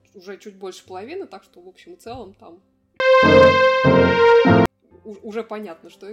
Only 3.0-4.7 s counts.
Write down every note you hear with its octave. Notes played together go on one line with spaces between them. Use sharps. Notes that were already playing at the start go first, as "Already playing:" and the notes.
Already playing: C5
F#1 F#2 D#3 A3 D#4
F#1 F2 C3 A#4
A2 F3 C4